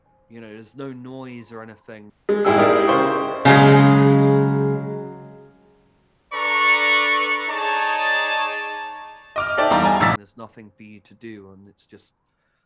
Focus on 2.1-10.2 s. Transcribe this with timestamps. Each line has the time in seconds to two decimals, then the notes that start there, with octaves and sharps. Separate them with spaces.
2.29 G#3
2.45 A1 G#3 E4 G#4 G5 E6
2.58 D#4 E4 G4 G#4 A#4 D5
2.88 C#3 C5 G5 C#6
3.45 C#3 F#3 G#3
6.33 D4 A4 B4 D5 A#5 C#6
7.48 D#4 G#4 C#5 D5 A5
9.36 D#5 D6 F6
9.57 D#4 A4 C5 D5 E5 G5
9.71 E2 G3 D#4 F5 A#5 D6
9.83 G#5 A#5
10.00 A1 F#2 D3 E6 A6 B6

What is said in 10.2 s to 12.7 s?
There's nothing for you to do, and it's just